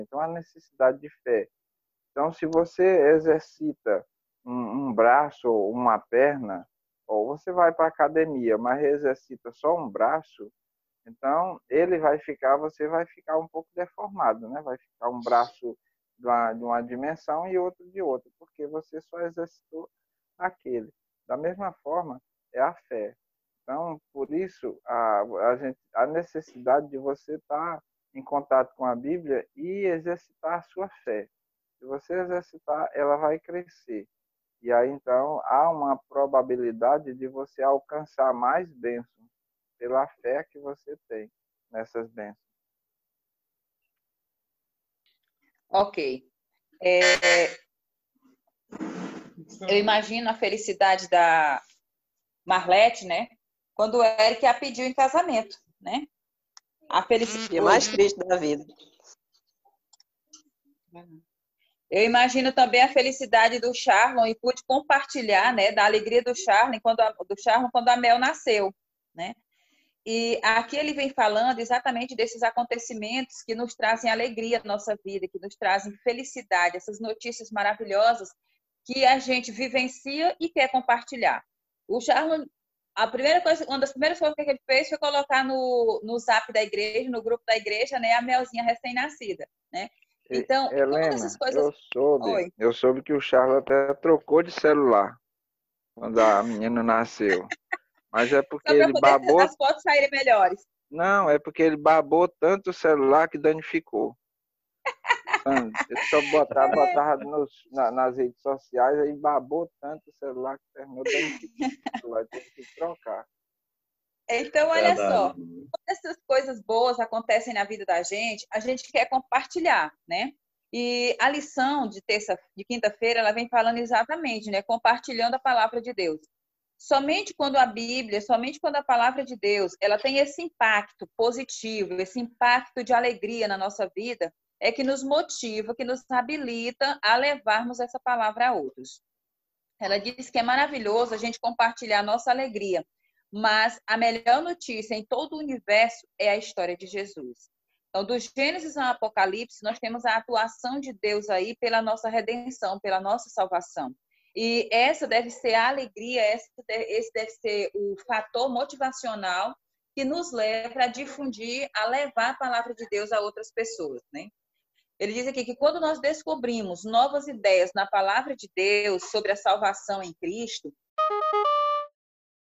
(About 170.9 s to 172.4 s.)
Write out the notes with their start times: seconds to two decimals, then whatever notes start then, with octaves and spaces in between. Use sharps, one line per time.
170.99 D#5
171.10 G#4
171.22 D#5
171.33 G#4
171.45 D5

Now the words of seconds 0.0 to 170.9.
Então a necessidade de fé então, se você exercita um, um braço ou uma perna, ou você vai para a academia, mas exercita só um braço, então ele vai ficar, você vai ficar um pouco deformado, né? Vai ficar um braço de uma, de uma dimensão e outro de outra, porque você só exercitou aquele. Da mesma forma, é a fé. Então, por isso, a, a, gente, a necessidade de você estar em contato com a Bíblia e exercitar a sua fé. Se você exercitar, ela vai crescer. E aí, então, há uma probabilidade de você alcançar mais bênçãos pela fé que você tem nessas bênçãos. Ok. É... Eu imagino a felicidade da Marlete, né? Quando o Eric a pediu em casamento, né? A felicidade. E mais triste da vida. Eu imagino também a felicidade do Charlon e pude compartilhar, né, da alegria do Charlon quando a, do Charlon quando a Mel nasceu, né? E aqui ele vem falando exatamente desses acontecimentos que nos trazem alegria na nossa vida, que nos trazem felicidade, essas notícias maravilhosas que a gente vivencia e quer compartilhar. O Charles, a primeira coisa, uma das primeiras coisas que ele fez foi colocar no, no zap da igreja, no grupo da igreja, né, a Melzinha recém-nascida, né? Então, Helena, todas essas coisas... eu soube, Oi. eu soube que o Charles até trocou de celular quando a menina nasceu. Mas é porque ele babou. As fotos saírem melhores. Não, é porque ele babou tanto o celular que danificou. Ele só botava, botava nos, na, nas redes sociais, aí babou tanto o celular que terminou danificando. Teve que trocar. Então, olha só, quando essas coisas boas acontecem na vida da gente, a gente quer compartilhar, né? E a lição de terça, de quinta-feira, ela vem falando exatamente, né? Compartilhando a palavra de Deus. Somente quando a Bíblia, somente quando a palavra de Deus, ela tem esse impacto positivo, esse impacto de alegria na nossa vida, é que nos motiva, que nos habilita a levarmos essa palavra a outros. Ela diz que é maravilhoso a gente compartilhar a nossa alegria, mas a melhor notícia em todo o universo é a história de Jesus. Então, do Gênesis ao Apocalipse, nós temos a atuação de Deus aí pela nossa redenção, pela nossa salvação. E essa deve ser a alegria, esse deve ser o fator motivacional que nos leva a difundir, a levar a palavra de Deus a outras pessoas, né? Ele diz aqui que quando nós descobrimos novas ideias na palavra de Deus sobre a salvação em Cristo,